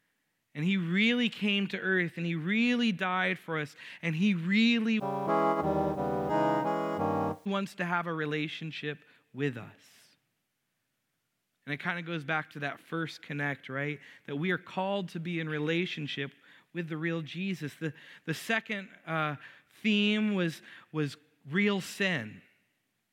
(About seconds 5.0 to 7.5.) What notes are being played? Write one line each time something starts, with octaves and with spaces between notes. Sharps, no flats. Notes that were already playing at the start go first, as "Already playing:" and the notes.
Already playing: C#3 G3
E3 G#3 C#4 E4 G#4
E2 D#3 G3
D#2 C#3 G3 B3
C#3 E3 G#3 D#4 G#4
E3 G#3 C#4 G#4
G2 D#3 A#3 C#4